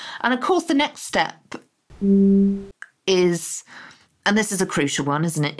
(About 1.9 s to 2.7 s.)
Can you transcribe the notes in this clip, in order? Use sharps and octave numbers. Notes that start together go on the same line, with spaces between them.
G3